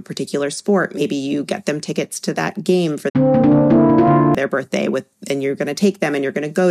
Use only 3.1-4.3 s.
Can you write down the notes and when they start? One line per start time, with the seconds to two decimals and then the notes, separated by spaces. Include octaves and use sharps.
3.15 D3 C4
3.34 A#3
3.44 D4
3.52 D3
3.70 A#3 E4
3.89 D3
3.98 F4
4.08 D3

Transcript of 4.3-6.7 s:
their birthday with, and you're going to take them and you're going to go